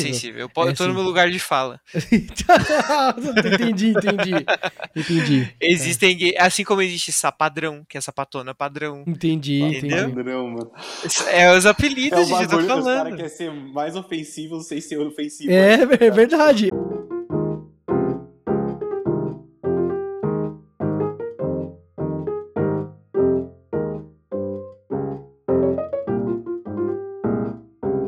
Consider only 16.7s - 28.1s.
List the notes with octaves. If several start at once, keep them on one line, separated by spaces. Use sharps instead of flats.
C2 C3 F3 A#4
G#4
F4
D#2 D#3 G#3 F4
C#2 C3 F3 F4
C#2 C#3 F3 G#3 G4
G#4
G4
C2 C3 D#3 G#3 F4
F2 C3 F3 G4
F4
G4
D#2 D#3 G#3
G#2 D#3 G3 G4
G#4
A#4
F2 D#3 G3 C5
F2 D#3 G3 G4
G#4
G#2 D#3 G3 A#4
F2 C3 G3 G4
D#2 D#3 G#3 A#4
G2 G3 C5
C#2 C#3 G3
F2 C3 G3 C5
C#5
D#5
C#5
C2 A#2 G3 G4
F4
F4
G#2 G3 G4
F4
G4
C2 A#2 G#3
C#2 C3 G3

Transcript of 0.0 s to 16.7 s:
sensível. Eu, É eu tô no sim. meu lugar de fala. entendi, entendi. Entendi. Existem gay, assim como existe sapadrão, que é sapatona padrão. Entendi, Entendeu? entendi. Não, mano. É os É apelidos, o gente, eu tô falando. querem ser mais ofensivo sem ser ofensivo. É, é verdade,